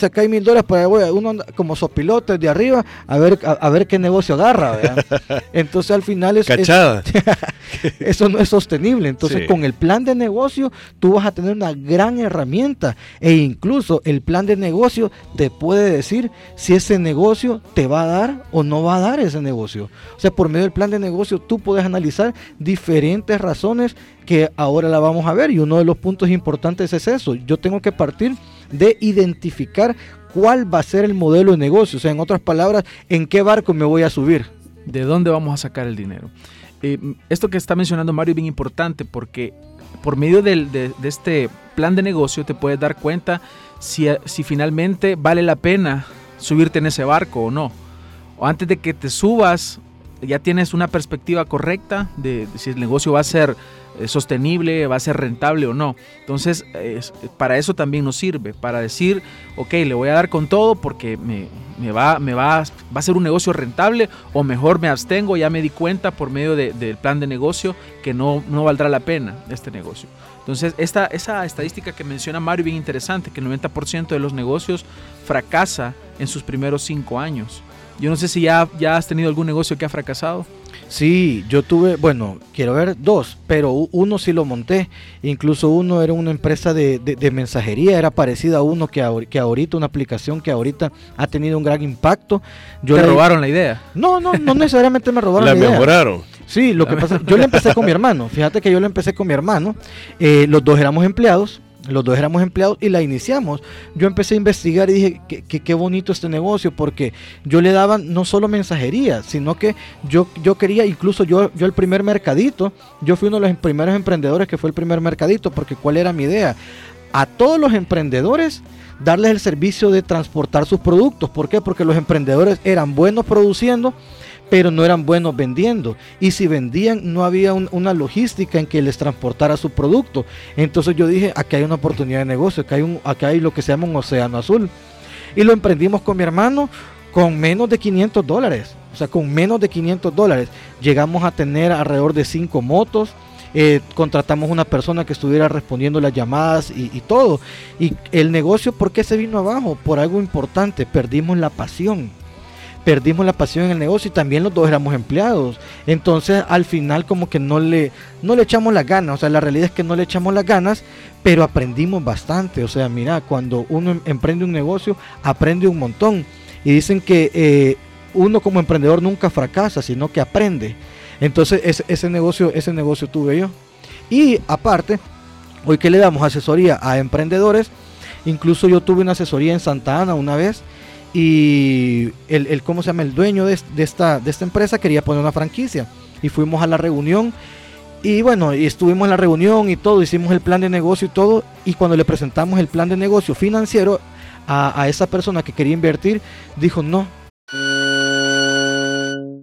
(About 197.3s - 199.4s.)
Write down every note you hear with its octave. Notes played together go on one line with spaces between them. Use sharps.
C#3 F#6